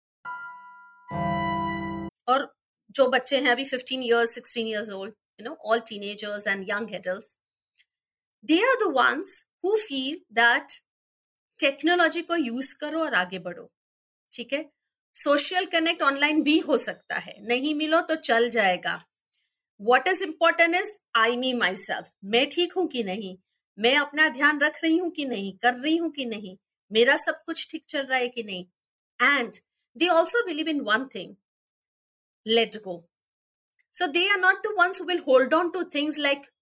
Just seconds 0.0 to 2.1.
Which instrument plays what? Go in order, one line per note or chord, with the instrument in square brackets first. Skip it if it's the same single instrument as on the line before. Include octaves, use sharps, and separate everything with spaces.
[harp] B5 F6
[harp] G1 E2 [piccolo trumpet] B5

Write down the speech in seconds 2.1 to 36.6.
और जो बच्चे हैं अभी fifteen years sixteen years old you know all teenagers and young adults they are the ones who feel that technology को यूज़ करो और आगे बढ़ो। ठीक है? सोशल कनेक्ट ऑनलाइन भी हो सकता है। नहीं मिलो तो चल जाएगा। What is important is I me myself मैं ठीक हूँ कि नहीं? मैं अपना ध्यान रख रही हूँ कि नहीं? कर रही हूँ कि नहीं? मेरा सब कुछ ठीक चल रहा है कि नहीं? And they also believe in one thing let go so they are not the ones will hold on to things like